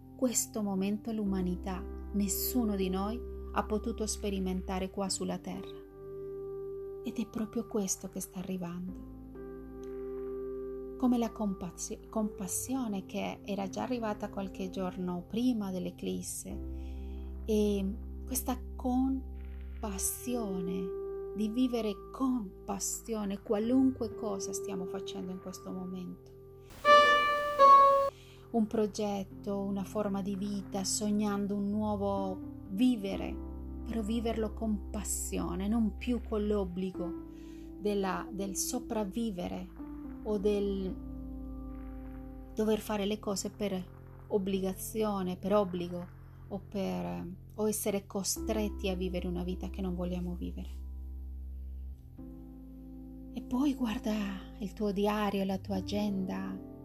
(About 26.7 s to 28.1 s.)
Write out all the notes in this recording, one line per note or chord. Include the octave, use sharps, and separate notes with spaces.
D5
C#5